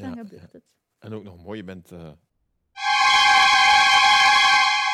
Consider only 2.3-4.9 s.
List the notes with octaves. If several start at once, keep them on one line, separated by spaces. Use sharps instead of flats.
G5 G#5 C6 C#6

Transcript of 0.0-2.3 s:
Ja, dan gebeurt het. En ook nog mooi, je bent eh,